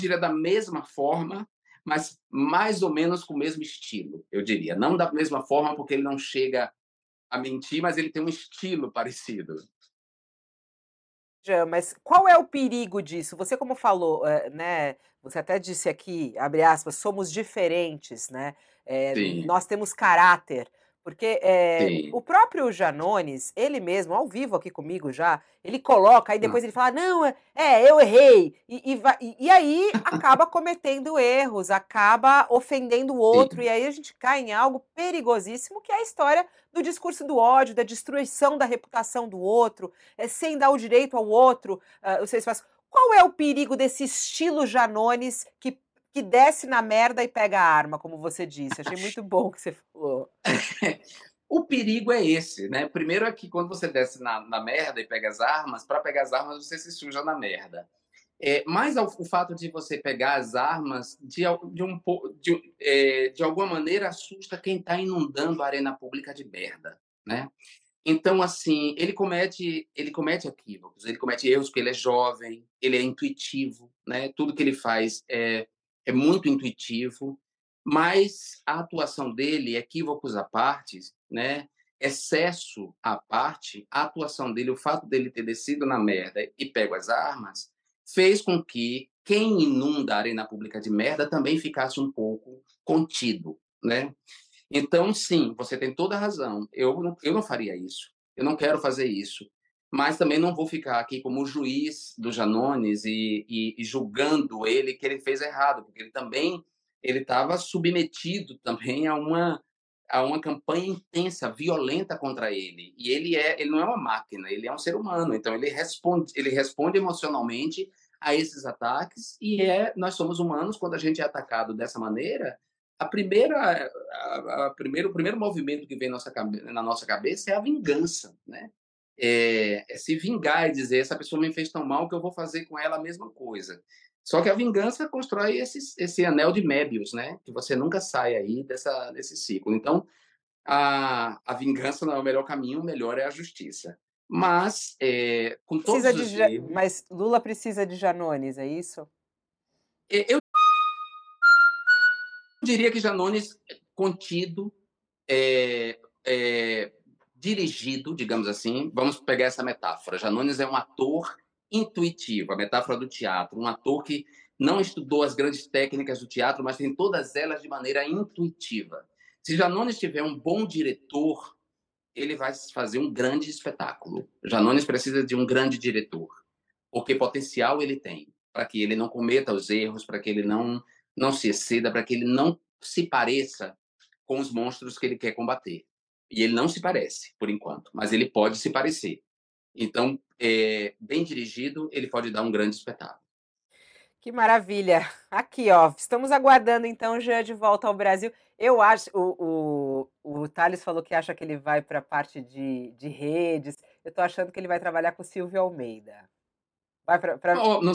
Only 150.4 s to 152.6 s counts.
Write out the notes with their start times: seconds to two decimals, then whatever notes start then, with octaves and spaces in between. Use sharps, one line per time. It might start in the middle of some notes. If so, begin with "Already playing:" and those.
150.55 D#6
151.43 F6
151.87 F#6